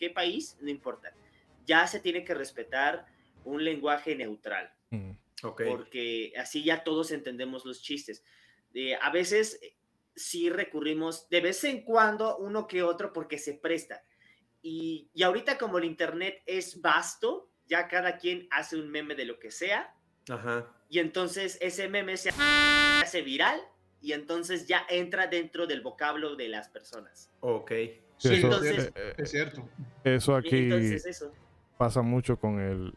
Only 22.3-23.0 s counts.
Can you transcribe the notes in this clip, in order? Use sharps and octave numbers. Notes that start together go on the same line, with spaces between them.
D4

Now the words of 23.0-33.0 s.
hace viral y entonces ya entra dentro del vocablo de las personas. Ok. Sí, entonces, eh, es cierto. Eso aquí pasa mucho con el,